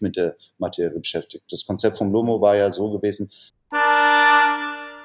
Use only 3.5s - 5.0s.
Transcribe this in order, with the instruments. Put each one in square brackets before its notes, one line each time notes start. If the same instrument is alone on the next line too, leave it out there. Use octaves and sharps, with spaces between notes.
[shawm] D4 [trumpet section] A#4 A5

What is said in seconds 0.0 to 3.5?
mit der Materie beschäftigt. Das Konzept vom Lomo war ja so gewesen,